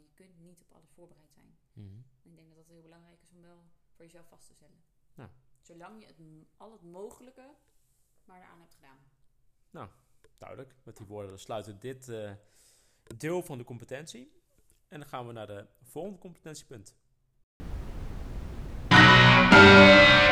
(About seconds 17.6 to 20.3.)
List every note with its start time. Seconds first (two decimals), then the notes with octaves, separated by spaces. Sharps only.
18.92 B2 F#3 B5 F#6 A#6
19.52 G2 C5 F#5 A5 F6
19.77 D4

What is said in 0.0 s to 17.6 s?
Je kunt niet op alles voorbereid zijn. Mm -hmm. En ik denk dat dat heel belangrijk is om wel voor jezelf vast te stellen. Nou. Zolang je het, al het mogelijke maar eraan hebt gedaan. Nou, duidelijk. Met die woorden sluiten dit uh, deel van de competentie. En dan gaan we naar de volgende competentiepunt.